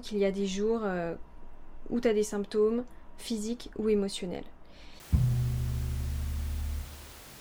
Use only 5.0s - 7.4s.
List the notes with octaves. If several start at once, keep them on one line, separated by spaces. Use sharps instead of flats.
D1 B2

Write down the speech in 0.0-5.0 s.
qu'il y a des jours euh, où tu as des symptômes physiques ou émotionnels?